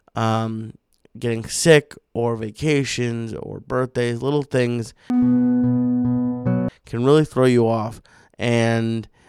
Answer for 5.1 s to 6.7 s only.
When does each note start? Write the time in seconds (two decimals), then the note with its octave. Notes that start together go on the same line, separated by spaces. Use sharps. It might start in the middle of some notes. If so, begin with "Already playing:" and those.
Already playing: B3
5.22 B2
5.64 B2
6.05 B2
6.46 B2 F#3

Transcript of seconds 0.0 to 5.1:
um, getting sick or vacations or birthdays, little things